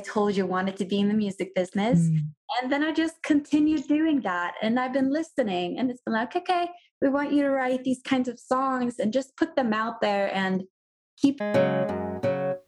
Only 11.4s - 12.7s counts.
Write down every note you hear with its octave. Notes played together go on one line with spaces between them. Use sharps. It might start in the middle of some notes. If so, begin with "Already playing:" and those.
Already playing: G#3
C#3 F#3
F#2
C#3 F#3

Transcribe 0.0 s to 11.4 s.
told you, wanted to be in the music business. Mm. And then I just continued doing that. And I've been listening and it's been like, okay, we want you to write these kinds of songs and just put them out there and keep